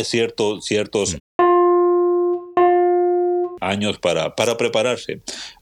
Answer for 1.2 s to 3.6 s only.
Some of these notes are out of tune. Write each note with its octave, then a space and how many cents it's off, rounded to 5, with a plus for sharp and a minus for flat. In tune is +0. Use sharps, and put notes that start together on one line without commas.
F4 +15
F4 +25